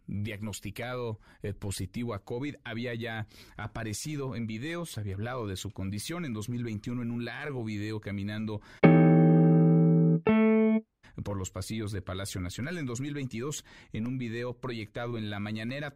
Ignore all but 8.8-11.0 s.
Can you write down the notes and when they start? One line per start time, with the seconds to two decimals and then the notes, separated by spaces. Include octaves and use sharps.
8.84 E3 B3 D#4 G4 A4 C#5
10.27 A3 A4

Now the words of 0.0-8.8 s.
diagnosticado eh, positivo a COVID, había ya aparecido en videos, había hablado de su condición en 2021 en un largo video caminando